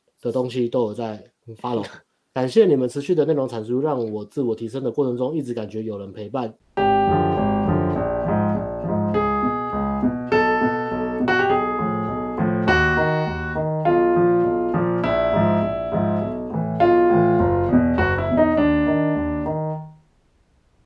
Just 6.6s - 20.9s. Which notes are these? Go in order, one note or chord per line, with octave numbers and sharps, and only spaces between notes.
G#1 G4
F#2 D3 F3
G#1
F#2 D3 F3
A#1
G#2 F3
A#1
G#2 F3
C#2 G#4
B2
C#2
B2
B1 A4
B2
B1
B2
F#4
G4
B1 G#4
A2 F3
B1
A2 F3
D#2 F#4
D#3
D#2
D#3
B1 F4
A#2 F3
B1
A#2 F3
A#1 E4
G#2 F3
A#1
G#2 F3
B1
A2 E3
B1 F4
A2 E3
F#1
E2 B2
F#1 F#4
E4
E2 B2
D#4
D#2 D4
D#3
D#2
D#3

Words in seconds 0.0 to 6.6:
的东西都有在 follow。感谢你们持续的内容产出，让我自我提升的过程中一直感觉有人陪伴。